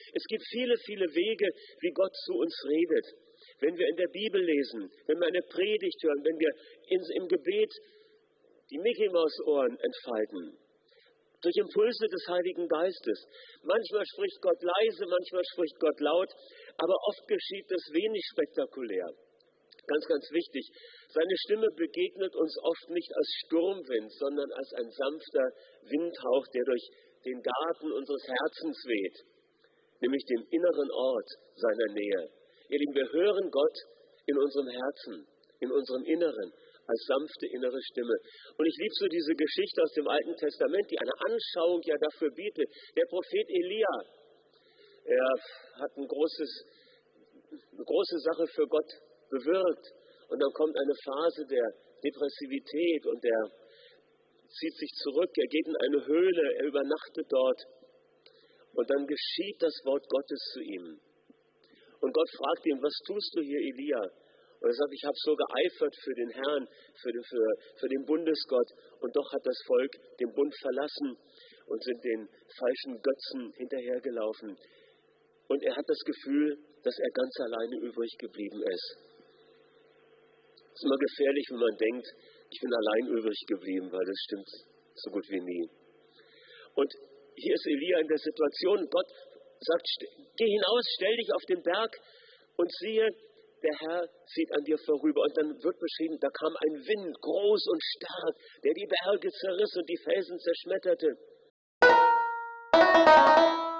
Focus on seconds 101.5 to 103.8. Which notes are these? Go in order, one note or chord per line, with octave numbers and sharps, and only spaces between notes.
B4
A#4
E4
F#4
E4
D#4
C#4
D#4
E4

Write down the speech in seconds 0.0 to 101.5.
Es gibt viele, viele Wege, wie Gott zu uns redet. Wenn wir in der Bibel lesen, wenn wir eine Predigt hören, wenn wir im Gebet die Mickey Maus Ohren entfalten, durch Impulse des Heiligen Geistes. Manchmal spricht Gott leise, manchmal spricht Gott laut, aber oft geschieht das wenig spektakulär. Ganz, ganz wichtig, seine Stimme begegnet uns oft nicht als Sturmwind, sondern als ein sanfter Windhauch, der durch den Garten unseres Herzens weht, nämlich dem inneren Ort seiner Nähe. Ihr Lieben, wir hören Gott in unserem Herzen, in unserem Inneren als sanfte innere Stimme. Und ich liebe so diese Geschichte aus dem Alten Testament, die eine Anschauung ja dafür bietet. Der Prophet Elia, er hat ein großes, eine große Sache für Gott bewirkt. Und dann kommt eine Phase der Depressivität und er zieht sich zurück, er geht in eine Höhle, er übernachtet dort. Und dann geschieht das Wort Gottes zu ihm. Und Gott fragt ihn, was tust du hier, Elia? Und er sagt, ich habe so geeifert für den Herrn, für den, für, für den Bundesgott. Und doch hat das Volk den Bund verlassen und sind den falschen Götzen hinterhergelaufen. Und er hat das Gefühl, dass er ganz alleine übrig geblieben ist. Es ist immer gefährlich, wenn man denkt, ich bin allein übrig geblieben, weil das stimmt so gut wie nie. Und hier ist Elia in der Situation, Gott sagt, geh hinaus, stell dich auf den Berg und siehe, der Herr zieht an dir vorüber. Und dann wird beschrieben, da kam ein Wind, groß und stark, der die Berge zerriss und die Felsen zerschmetterte.